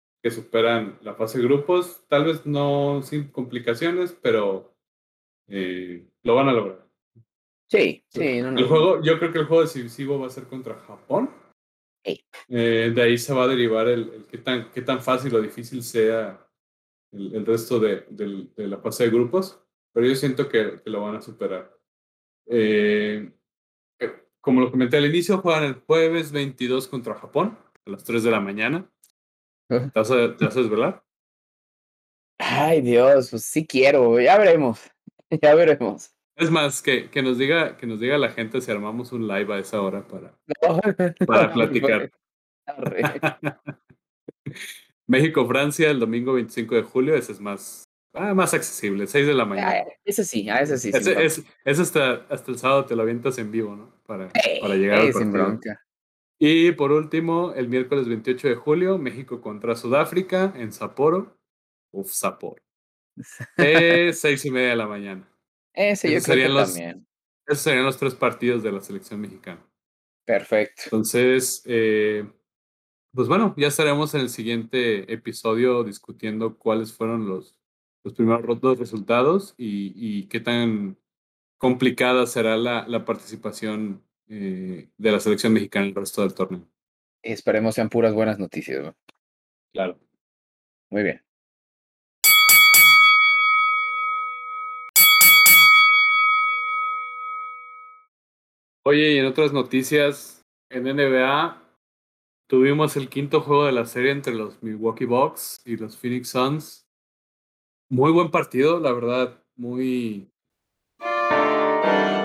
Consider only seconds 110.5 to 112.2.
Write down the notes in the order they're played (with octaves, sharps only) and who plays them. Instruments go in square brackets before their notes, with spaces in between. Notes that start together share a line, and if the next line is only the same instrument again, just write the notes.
[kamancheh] F4 [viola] D5
[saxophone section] D3 A3 [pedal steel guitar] D#4 G4 A#4
[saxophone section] F2 D#3 E3 [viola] G3 F#5 [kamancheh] D4 A4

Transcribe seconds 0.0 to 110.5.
que, superan la fase de grupos, tal vez no sin complicaciones, pero eh, lo van a lograr. Sí, sí. No, el no. juego, yo creo que el juego decisivo va a ser contra Japón. Sí. Eh, de ahí se va a derivar el, el qué, tan, qué tan fácil o difícil sea el, el resto de, de, de, la fase de grupos, pero yo siento que, que lo van a superar. Eh, como lo comenté al inicio, juegan el jueves 22 contra Japón, a las 3 de la mañana. ¿Te vas a, te vas a desvelar? Ay, Dios, pues sí quiero, ya veremos, ya veremos. Es más, que, que, nos diga, que nos diga la gente si armamos un live a esa hora para, para platicar. México-Francia el domingo 25 de julio, ese es más, Ah, más accesible, 6 de la mañana. Ah, ese sí, ah, ese sí. Ese, sí, es, es, hasta, hasta el sábado te lo avientas en vivo, ¿no? Para, hey, para llegar hey, al. Y por último, el miércoles 28 de julio, México contra Sudáfrica en Sapporo. Uf, Sapporo. Eh, seis y media de la mañana. Ese yo creo que los, también. Esos serían los tres partidos de la selección mexicana. Perfecto. Entonces, eh, pues bueno, ya estaremos en el siguiente episodio discutiendo cuáles fueron los, los primeros dos resultados y, y, qué tan complicada será la, la participación eh, de la selección mexicana en el resto del torneo. Esperemos sean puras buenas noticias. ¿no? Claro. Muy bien. Oye, y en otras noticias, en NBA tuvimos el quinto juego de la serie entre los Milwaukee Bucks y los Phoenix Suns. Muy buen partido, la verdad, muy,